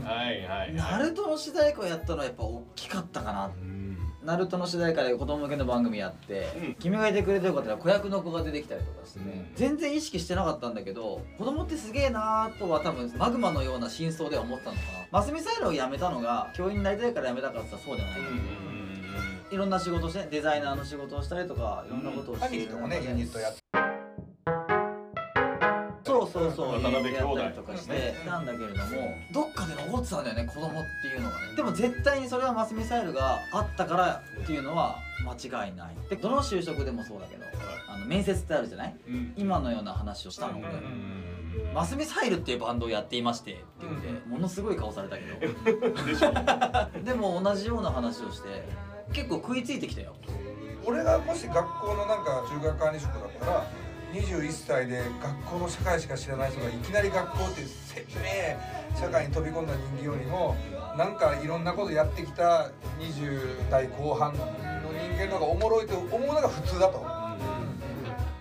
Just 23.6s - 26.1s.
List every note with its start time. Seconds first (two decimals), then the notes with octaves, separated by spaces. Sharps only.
23.74 G#3 C#4 G#4 A#4 C5 G5
24.47 E3
24.69 G#3 F#4 G#4
25.17 E5
25.36 C4 G#4 A#4 B4 C#5
25.61 G#3 E4 G#4 B4 F5